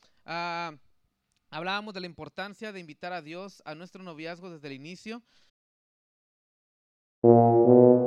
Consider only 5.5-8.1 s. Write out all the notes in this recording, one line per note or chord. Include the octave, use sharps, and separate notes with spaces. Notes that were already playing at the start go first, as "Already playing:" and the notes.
A#2
B2